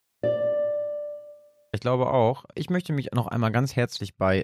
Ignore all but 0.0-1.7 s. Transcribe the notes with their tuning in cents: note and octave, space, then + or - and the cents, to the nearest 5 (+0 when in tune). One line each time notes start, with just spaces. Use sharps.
D5 +5